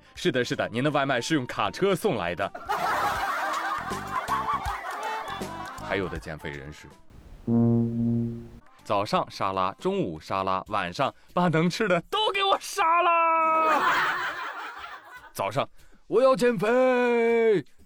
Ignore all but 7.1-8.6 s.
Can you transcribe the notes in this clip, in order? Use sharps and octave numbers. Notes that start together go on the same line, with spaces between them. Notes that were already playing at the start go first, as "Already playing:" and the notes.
A#2
A#2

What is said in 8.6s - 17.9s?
早上沙拉，中午沙拉，晚上把能吃的都给我沙拉。早上我要减肥，